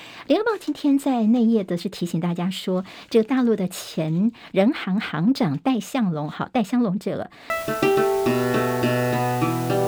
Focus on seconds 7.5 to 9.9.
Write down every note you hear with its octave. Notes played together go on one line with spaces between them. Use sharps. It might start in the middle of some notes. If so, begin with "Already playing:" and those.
Already playing: E5
A3
G4
A3
B2
A3
B2
B3
E3
G3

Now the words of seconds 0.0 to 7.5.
联合报今天在内页的是提醒大家说，这个大陆的前人行行长戴相龙，好，戴相龙这个。